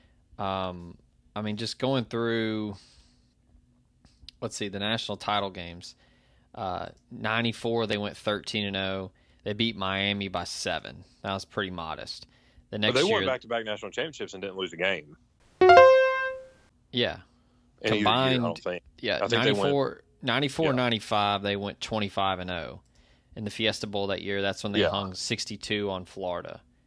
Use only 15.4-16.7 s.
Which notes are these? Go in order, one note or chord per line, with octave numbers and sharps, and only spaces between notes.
F#4
F5
C5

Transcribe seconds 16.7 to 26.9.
Yeah. Combined, year, I don't think. Yeah, I think 94, 94 yeah. 95 they went 25 and 0 in the Fiesta Bowl that year that's when they yeah. hung 62 on Florida